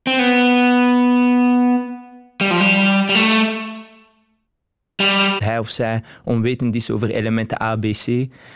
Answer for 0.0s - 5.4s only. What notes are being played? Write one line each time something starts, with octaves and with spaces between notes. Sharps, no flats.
C4
B3
G3
F3
G3
G3
A3
G3